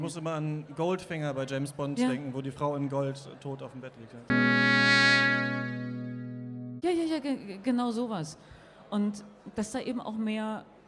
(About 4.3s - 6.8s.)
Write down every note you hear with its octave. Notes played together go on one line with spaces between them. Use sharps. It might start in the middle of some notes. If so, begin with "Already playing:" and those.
Already playing: B2 G#3 B3 C#4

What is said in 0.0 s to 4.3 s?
Ich muss immer an Goldfinger bei James Bond ja. denken, wo die Frau in Gold tot auf dem Bett liegt.